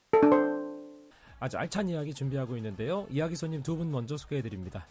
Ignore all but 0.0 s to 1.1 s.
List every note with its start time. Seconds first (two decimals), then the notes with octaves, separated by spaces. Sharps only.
0.13 A4
0.23 D4
0.32 C5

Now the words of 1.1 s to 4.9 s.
아주 알찬 이야기 준비하고 있는데요. 이야기 손님 두 분 먼저 소개해드립니다.